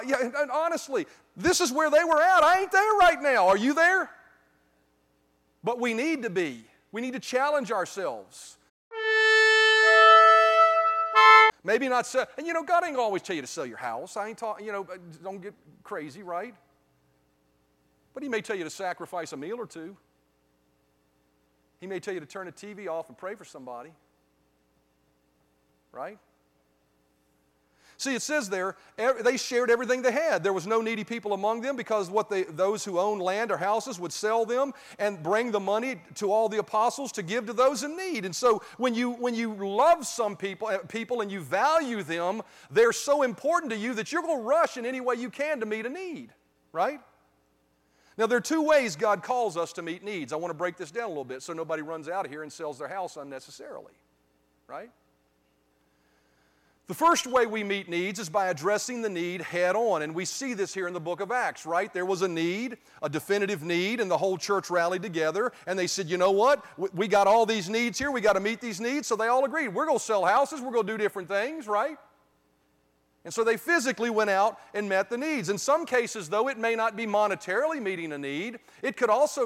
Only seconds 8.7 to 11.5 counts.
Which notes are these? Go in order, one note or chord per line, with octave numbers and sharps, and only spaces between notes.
A4
E5
A4 C6